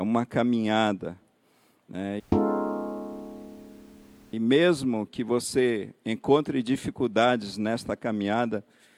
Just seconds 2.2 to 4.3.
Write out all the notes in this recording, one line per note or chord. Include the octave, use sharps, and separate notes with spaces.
G#3 B3 C#4 D#4 F4 A4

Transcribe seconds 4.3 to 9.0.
E mesmo que você encontre dificuldades nesta caminhada,